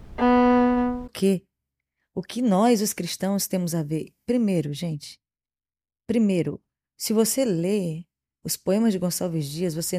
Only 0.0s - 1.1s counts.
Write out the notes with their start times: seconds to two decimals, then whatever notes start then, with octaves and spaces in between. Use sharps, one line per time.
0.19 B3